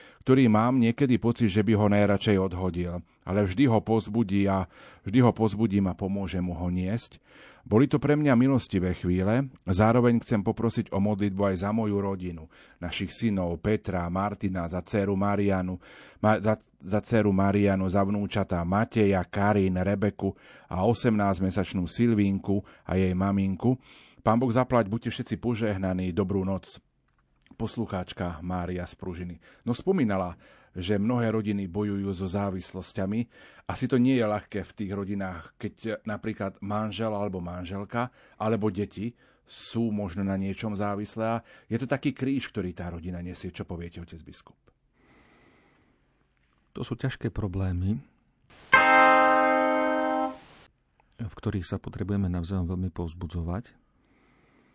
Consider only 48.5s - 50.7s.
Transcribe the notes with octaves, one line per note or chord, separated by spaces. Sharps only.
C4 D#4 A4 C5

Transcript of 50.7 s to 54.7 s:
v ktorých sa potrebujeme navzájom veľmi povzbudzovať.